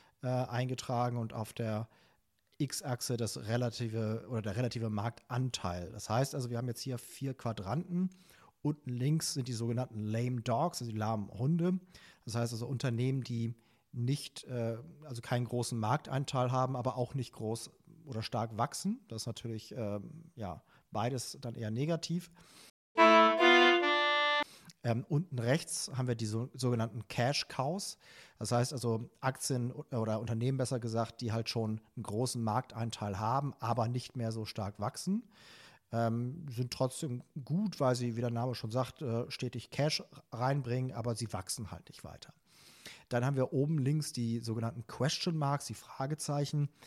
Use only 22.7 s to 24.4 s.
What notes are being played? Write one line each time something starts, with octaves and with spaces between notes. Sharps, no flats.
A3 E4
B3 F4
D4